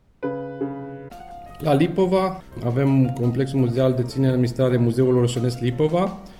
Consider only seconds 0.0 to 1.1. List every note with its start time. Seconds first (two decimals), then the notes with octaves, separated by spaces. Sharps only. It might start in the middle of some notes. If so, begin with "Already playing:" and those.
0.23 C#3 B4
0.61 C#3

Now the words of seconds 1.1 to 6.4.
La Lipova avem complexul muzeal de ținere administrare Muzeul Orășănesc Lipova,